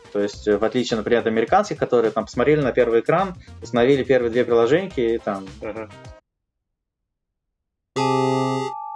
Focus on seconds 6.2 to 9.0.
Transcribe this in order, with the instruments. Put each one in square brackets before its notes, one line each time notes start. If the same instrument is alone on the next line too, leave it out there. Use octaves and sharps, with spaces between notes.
[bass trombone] C3 [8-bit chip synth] G4 G#4 [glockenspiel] G#5 A5 D6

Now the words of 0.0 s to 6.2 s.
То есть, в отличие, например, от американцев, которые там посмотрели на первый экран, установили первые две приложения и там, uh-huh.